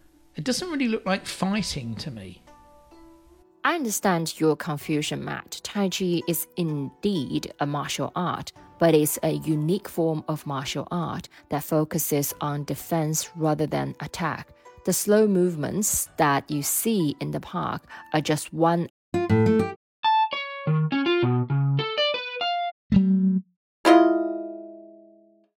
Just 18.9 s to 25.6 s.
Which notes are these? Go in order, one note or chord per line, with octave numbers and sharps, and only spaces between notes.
F4
A2
A3
G4
A5
C#5
D#3
C#4
F4
B2
C#3
A4
D5
B4
F5
F#3 G3 A3
G#3 E4 F4 D#5